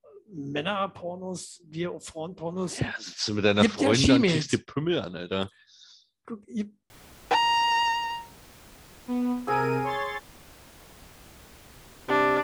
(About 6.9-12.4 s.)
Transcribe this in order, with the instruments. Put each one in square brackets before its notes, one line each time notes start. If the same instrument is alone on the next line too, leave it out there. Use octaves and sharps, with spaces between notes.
[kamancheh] A#5
[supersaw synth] B3
[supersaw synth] C3 A#4 D#7 [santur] G#4 G#5 E6
[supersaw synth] C#5 C6 A6
[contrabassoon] C3 [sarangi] D4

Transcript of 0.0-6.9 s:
Männerpornos, wir auf Frauenpornos. Ja, sitzt du mit deiner Gibt ja Freundin und Schiemails. kriegst die Pümmel an, Alter. Guck, ihr,